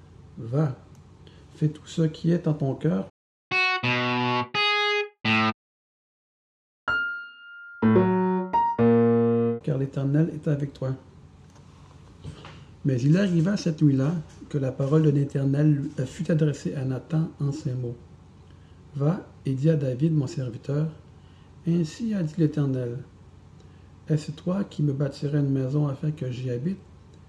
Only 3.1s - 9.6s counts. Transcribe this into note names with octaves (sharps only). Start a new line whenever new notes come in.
F#4
B2
G#4
A2
F6
A2
F#3
A#5
A#2